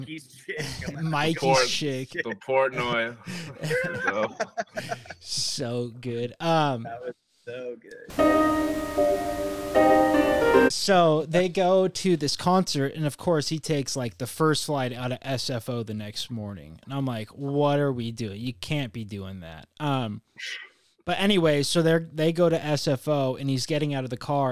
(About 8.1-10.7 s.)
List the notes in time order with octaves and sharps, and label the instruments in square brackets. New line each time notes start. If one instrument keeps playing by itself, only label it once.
[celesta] D4 G4 D5 F5 [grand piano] D#4 D#5
[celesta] D4 G4 D5 F5
[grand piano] D#4 D#5 [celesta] G4 C5 G5
[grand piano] D4 D5
A#4
[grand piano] C4 C5 [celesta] G4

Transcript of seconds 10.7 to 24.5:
so they go to this concert and of course he takes like the first flight out of SFO the next morning. And I'm like, "What are we doing? You can't be doing that." Um but anyway, so they they go to SFO and he's getting out of the car